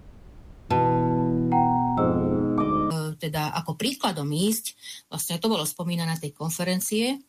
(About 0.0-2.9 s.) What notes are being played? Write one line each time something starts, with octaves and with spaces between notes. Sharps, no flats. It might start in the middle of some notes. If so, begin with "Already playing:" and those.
B2 E3 B4 A5
F#5 G5 A#5
F2 G#2 E6
D2 D#5 D6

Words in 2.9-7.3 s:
teda ako príkladom ísť. Vlastne to bolo spomínané na tej konferencie,